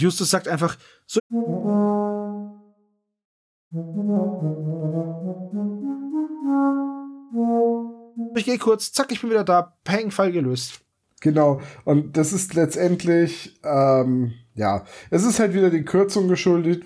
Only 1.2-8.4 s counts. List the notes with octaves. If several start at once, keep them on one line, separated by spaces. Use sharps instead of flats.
A#3
E3
F#3
G#3
E3
G#3
G#3
F#3
D#3
D#3
E3
D#3
E3
F#3
G#3
C#4
D#4
C#4
A#3
A#3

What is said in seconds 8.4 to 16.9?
ich gehe kurz, zack, ich bin wieder da, peng, Fall gelöst. Genau, und das ist letztendlich, ähm, ja, es ist halt wieder die Kürzung geschuldet,